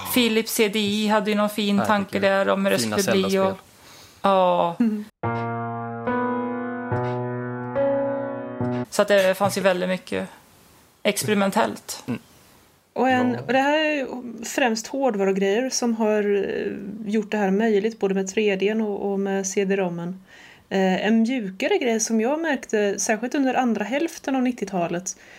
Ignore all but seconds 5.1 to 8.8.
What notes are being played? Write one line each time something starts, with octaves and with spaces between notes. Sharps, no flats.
A#2 A#3
B3
B2
C#4
B2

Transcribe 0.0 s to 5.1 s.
Philips CDI hade ju någon fin ja, tanke där om hur det skulle bli. Och, ja, mm.